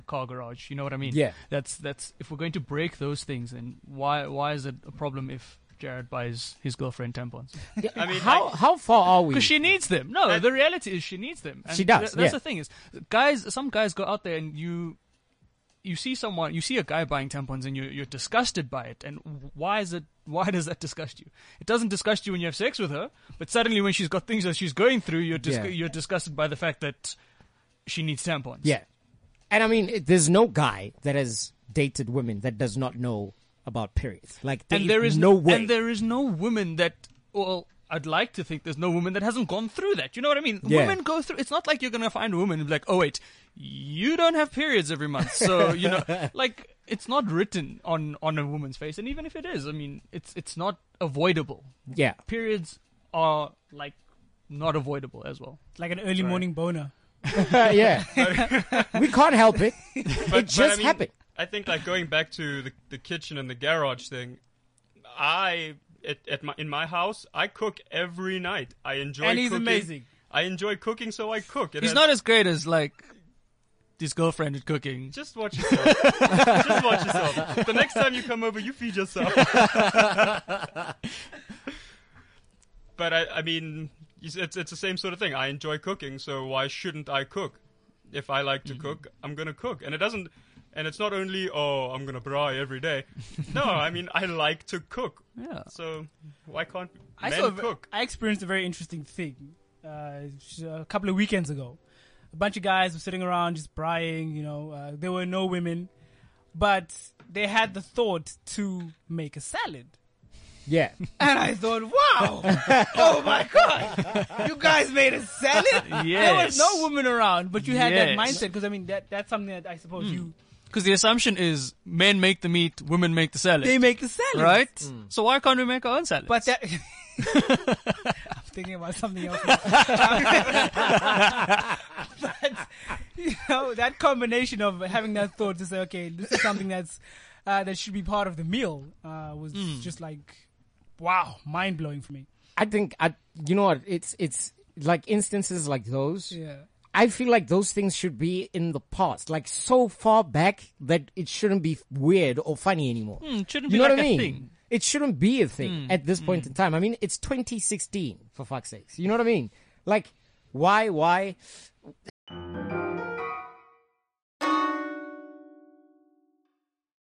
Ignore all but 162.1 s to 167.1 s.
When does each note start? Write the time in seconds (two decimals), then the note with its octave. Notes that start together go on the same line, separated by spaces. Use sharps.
162.28 F2 F#7
162.54 G2 E3 D4 G6
162.70 F3 D#4 F4 G4 D#5 D7
162.97 A#4
163.18 F#5 B5 C#6 D#6 B6 D7
164.41 D4 D#4 F#4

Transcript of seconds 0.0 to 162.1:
car garage. You know what I mean? Yeah. That's that's if we're going to break those things, then why why is it a problem if Jared buys his girlfriend tampons? Yeah, I mean, how I- how far are we? Because she needs them. No, That- the reality is she needs them. And She does, th- that's yeah. the thing is, guys. Some guys go out there and you, you see someone, you see a guy buying tampons and you're, you're disgusted by it. And why is it? Why does that disgust you? It doesn't disgust you when you have sex with her, but suddenly when she's got things that she's going through, you're dis- Yeah. you're disgusted by the fact that she needs tampons. Yeah. And I mean, it, there's no guy that has dated women that does not know about periods. Like, and there is no way. and there is no woman that well I'd like to think there's no woman that hasn't gone through that. You know what I mean? Yeah. Women go through. It's not like you're gonna find a woman and be like, oh wait, you don't have periods every month, so you know, like it's not written on on a woman's face. And even if it is, I mean, it's it's not avoidable. yeah. Periods are like not avoidable as well. like an early morning boner. yeah. we can't help it. but, it just I mean, happened. I think like going back to the, the kitchen and the garage thing, I at, at my in my house I cook every night. I enjoy And he's cooking. amazing. I enjoy cooking, so I cook. It He's has- not as great as like his girlfriend at cooking. Just watch yourself. just watch yourself. The next time you come over, you feed yourself. but I, I mean, it's it's it's the same sort of thing. I enjoy cooking, so why shouldn't I cook? If I like to Mm-hmm. cook, I'm gonna cook, and it doesn't. And it's not only oh I'm gonna braai every day. No, I mean I like to cook. Yeah. So why can't I men saw. a cook? I experienced a very interesting thing uh, a couple of weekends ago. A bunch of guys were sitting around just braaiing. You know, uh, there were no women, but they had the thought to make a salad. Yeah. And I thought, wow, oh my god, you guys made a salad. There was no woman around, but you had that mindset because I mean that that's something that I suppose you Because the assumption is men make the meat, women make the salad. they make the salad, right? So why can't we make our own salad? But that I'm thinking about something else. but you know that combination of having that thought to say, okay, this is something that's uh, that should be part of the meal uh, was just like wow, mind blowing for me. I think, I, you know what? It's, it's like instances like those. Yeah. I feel like those things should be in the past, like so far back that it shouldn't be weird or funny anymore. It shouldn't you be know like what I a mean? thing. It shouldn't be a thing hmm, at this point hmm. in time. I mean, it's 2016 for fuck's sakes. You know what I mean? Like, why, why?